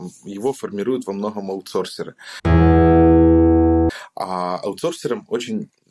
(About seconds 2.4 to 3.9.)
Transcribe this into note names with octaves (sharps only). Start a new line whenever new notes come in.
E2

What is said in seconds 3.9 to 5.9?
А аутсорсерам очень